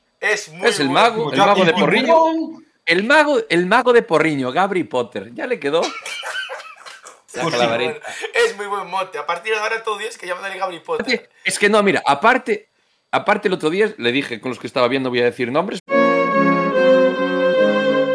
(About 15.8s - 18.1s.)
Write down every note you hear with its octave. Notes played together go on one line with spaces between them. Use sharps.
F3 A#3 C#4 C#5
F3 G#3 C#4 C#5
F#3 C4 C5
F#3 C#4 C5
D#3 G#3 C#4